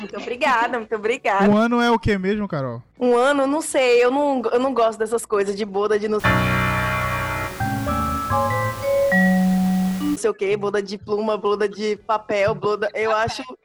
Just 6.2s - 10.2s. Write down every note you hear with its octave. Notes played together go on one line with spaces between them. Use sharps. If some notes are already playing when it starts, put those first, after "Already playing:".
B1 F#2 A6
A2 C3 G#3 C#4 G5 G6
D#2 G#3 A3 D5 D6 E6
G2 A#3 C#5 G#5 C6 D6 G#6
A2 C5 B6
C#5
F#3
D4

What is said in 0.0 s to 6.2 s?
Muito obrigada, muito obrigada. Um ano é o que mesmo, Carol? Um ano, não sei, eu não, eu não gosto dessas coisas de boda de não